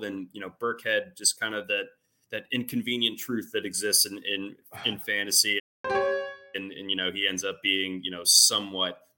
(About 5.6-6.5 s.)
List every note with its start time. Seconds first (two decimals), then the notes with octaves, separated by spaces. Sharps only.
5.84 C5
5.90 G4
5.95 C#5